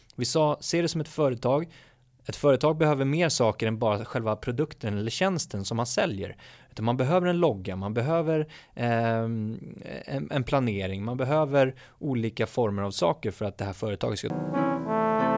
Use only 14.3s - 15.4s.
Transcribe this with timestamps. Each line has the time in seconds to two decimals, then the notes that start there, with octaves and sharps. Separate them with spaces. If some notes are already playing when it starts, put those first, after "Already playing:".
Already playing: E2 C3 D#3 F#3
14.53 E3 C4 C#4 E4
14.86 A3
15.18 C3 E3 C4 A4